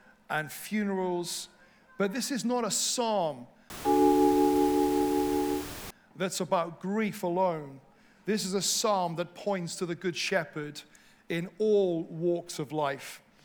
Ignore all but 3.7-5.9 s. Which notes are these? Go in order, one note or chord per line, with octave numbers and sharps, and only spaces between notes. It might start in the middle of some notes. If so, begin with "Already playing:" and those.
D4 F#4 A4 G#5